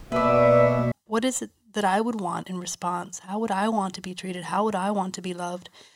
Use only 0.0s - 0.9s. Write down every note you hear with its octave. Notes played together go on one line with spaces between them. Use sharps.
B2 A#3 B4 D5 E5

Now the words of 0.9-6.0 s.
What is it that I would want in response? How would I want to be treated? How would I want to be loved?